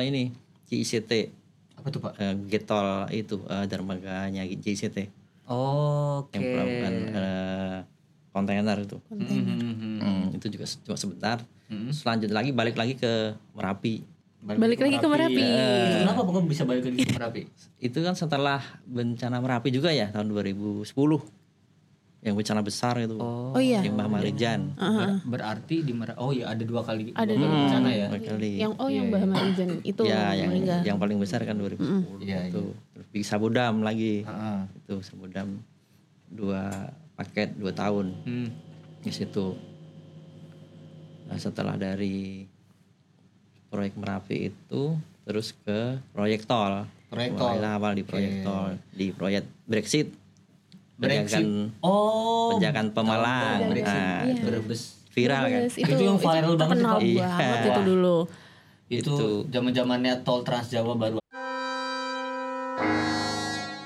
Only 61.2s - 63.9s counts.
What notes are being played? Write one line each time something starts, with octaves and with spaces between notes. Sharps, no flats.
C4 B4 G5
G#1 D#2 G#2 C#4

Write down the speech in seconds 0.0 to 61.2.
ini JICT Apa tuh Pak? eh, Getol itu eh, dermaganya JICT Oke. yang pelabuhan eh, kontainer itu. Mhm. Hmm, itu juga cuma sebentar. Hmm. Terus lanjut lagi balik lagi ke Merapi. Balik lagi ke Merapi. Itu Kenapa kok bisa balik lagi ke Merapi? Itu kan setelah bencana Merapi juga ya tahun 2010. Yang bencana besar itu. Oh, Oh iya. Limbah Marijan. ber- berarti di Merapi. Oh ya ada dua kali Ada dua kali bencana ya. Dua kali. Yang oh yang Mbah Marijan itu ya, yang meninggal. yang paling besar kan 2010 Iya, itu. Terus di Sabodam lagi. Heeh. Itu Sabodam dua paket dua tahun Hmm. di situ. Nah, setelah dari proyek Merapi itu terus ke proyek tol. Proyek tol. Mulailah awal di proyek Oke. tol, di proyek Brexit. Brexit. Penjagaan Oh. penjagaan Pemalang. Brexit. Nah, itu Brebes. viral kan. Yes, Itu yang viral banget terkenal tuh, Pak. banget Iya. itu dulu. Itu Itu. zaman-zamannya tol Trans Jawa baru